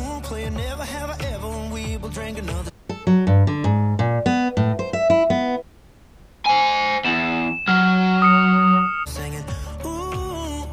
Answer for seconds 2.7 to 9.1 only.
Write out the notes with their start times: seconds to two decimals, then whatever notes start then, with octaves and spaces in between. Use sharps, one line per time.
2.89 A4
3.07 F#3
3.27 G2
3.47 D3
3.64 G#2
3.99 A#2
4.26 B3
4.57 A2
4.79 C5
4.93 E5
5.10 E4
5.30 B3
6.46 C5 G#5
7.04 E2 E7
7.68 F#3 F6
8.22 D#6 C#7